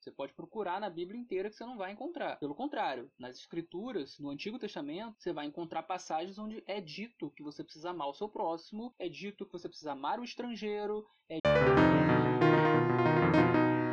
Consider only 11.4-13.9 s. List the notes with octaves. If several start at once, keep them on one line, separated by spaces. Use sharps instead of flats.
D2 D5
B4
C3
G4
F2 D#4
D3
B2
B2
D#3 F4
D#3 D#4
F4
B2
B2
F4
D#3 D#4
F4
F2
D#4
B2 F4
B2 D#4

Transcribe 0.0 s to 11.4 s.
Você pode procurar na Bíblia inteira que você não vai encontrar. Pelo contrário, nas Escrituras, no Antigo Testamento, você vai encontrar passagens onde é dito que você precisa amar o seu próximo, é dito que você precisa amar o estrangeiro, é